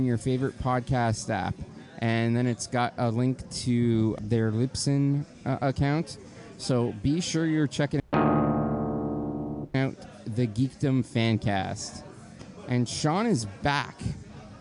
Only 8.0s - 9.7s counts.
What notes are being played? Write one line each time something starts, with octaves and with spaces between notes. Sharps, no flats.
D2 A#2 D#3 G#5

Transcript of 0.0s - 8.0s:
your favorite podcast app. And then it's got a link to their Libsyn uh, account. So be sure you're checking